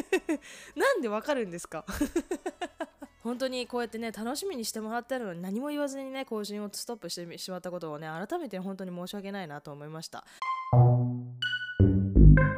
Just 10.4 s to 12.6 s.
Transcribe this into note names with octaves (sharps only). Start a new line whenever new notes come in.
C6
B2
F#6
G2
G#1
C5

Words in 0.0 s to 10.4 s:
なんでわかるんですか？本当にこうやってね楽しみにしてもらってるのに何も言わずにね更新をストップしてしまったことをね改めて本当に申し訳ないなと思いました。